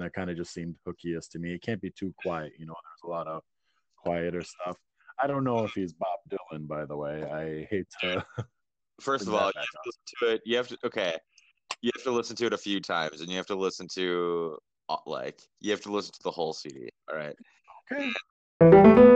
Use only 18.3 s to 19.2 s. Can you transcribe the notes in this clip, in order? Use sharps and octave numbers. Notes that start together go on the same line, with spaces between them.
E3
G3
A3
B3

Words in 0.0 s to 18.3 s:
that kind of just seemed hookiest to me. It can't be too quiet, you know. There's a lot of quieter stuff. I don't know if he's Bob Dylan, by the way. I hate to. First of all, you have to listen to it. You have to okay. You have to listen to it a few times, and you have to listen to uh, like you have to listen to the whole CD. All right. Okay,